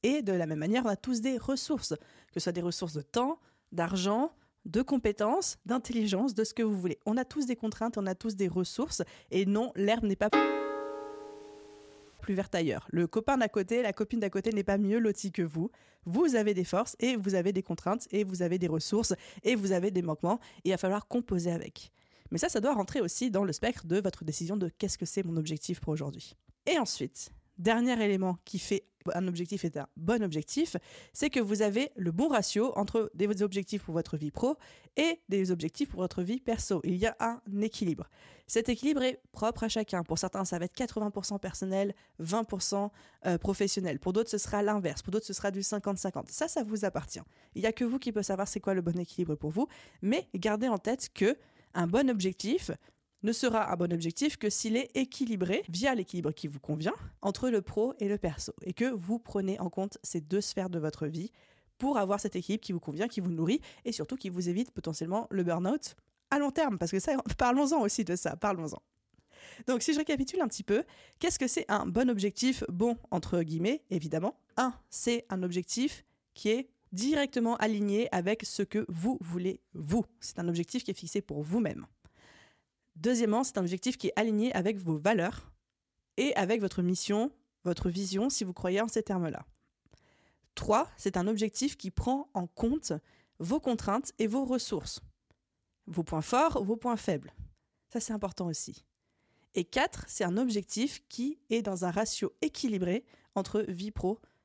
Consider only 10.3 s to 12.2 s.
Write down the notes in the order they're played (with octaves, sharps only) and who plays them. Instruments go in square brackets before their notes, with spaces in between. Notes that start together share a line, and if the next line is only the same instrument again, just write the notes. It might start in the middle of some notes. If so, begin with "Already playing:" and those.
[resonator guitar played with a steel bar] C#4 D#4 G#4 A4 C#5